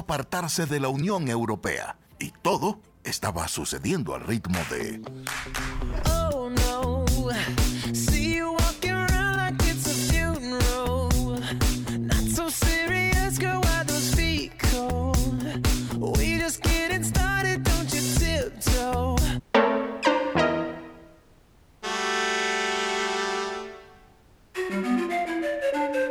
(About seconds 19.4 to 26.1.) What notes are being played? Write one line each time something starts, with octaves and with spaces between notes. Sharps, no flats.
A3 C4 A4 A#4 C#5 D5
D4 C5 A#5 G6 D7
E2 E4 A#4 D#5
G3 A3 F#4
F#4
G3
B3
F4
F5
E4
D5
C#5
D4
C5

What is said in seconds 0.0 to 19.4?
apartarse de la Unión Europea. Y todo estaba sucediendo al ritmo de... Oh no, see you walking around like it's a funeral. Not so serious, girl, why those feet cold? We just getting started, don't you tiptoe,